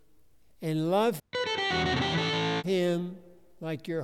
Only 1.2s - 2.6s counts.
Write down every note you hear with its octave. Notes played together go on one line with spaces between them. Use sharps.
B4
A4
G4
E2 F#4
F#4
C3
A4
G4
E3
A4
E3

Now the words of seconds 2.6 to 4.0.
him like your